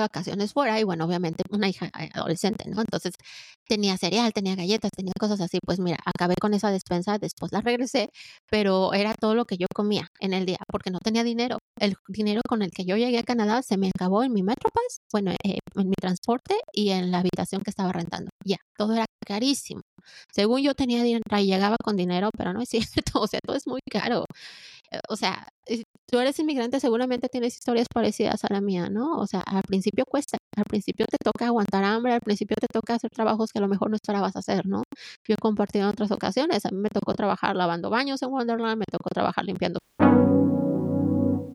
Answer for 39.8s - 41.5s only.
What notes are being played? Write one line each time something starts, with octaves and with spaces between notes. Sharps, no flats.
G2 D#3 F#3 B3 C#4